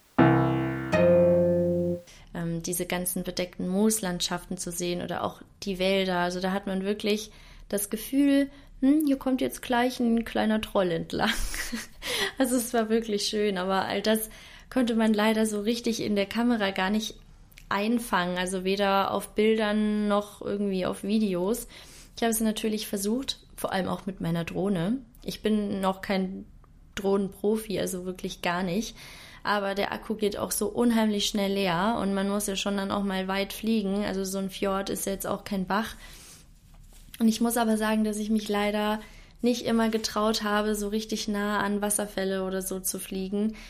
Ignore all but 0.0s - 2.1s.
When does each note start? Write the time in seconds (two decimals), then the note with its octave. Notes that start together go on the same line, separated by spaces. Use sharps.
0.18 C2 E3
0.92 F#2 F3 D#5